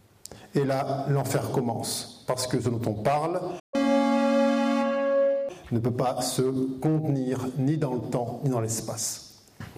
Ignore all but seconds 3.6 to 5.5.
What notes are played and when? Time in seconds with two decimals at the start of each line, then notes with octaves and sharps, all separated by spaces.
3.75 A#3 C#4 C#5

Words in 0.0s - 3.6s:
Et là, l'enfer commence, parce que ce dont on parle